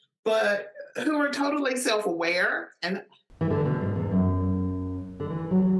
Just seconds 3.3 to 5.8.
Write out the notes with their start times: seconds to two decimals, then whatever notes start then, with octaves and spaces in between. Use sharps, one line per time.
3.41 E3
3.50 D3
3.65 B2
3.81 G#2
3.96 E2
4.11 F#2
5.20 D3
5.30 E3
5.51 F#3
5.62 F#3